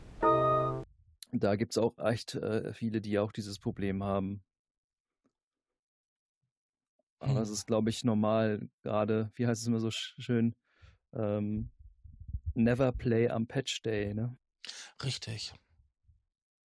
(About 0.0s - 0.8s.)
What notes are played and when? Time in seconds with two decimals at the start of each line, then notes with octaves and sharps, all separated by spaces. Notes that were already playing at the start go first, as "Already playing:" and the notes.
0.23 C3 E4 G4 A4 D#5 D#6